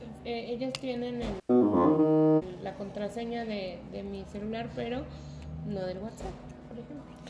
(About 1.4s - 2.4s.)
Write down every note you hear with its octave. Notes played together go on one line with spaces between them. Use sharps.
B2
G#2
F2
D#3
D#3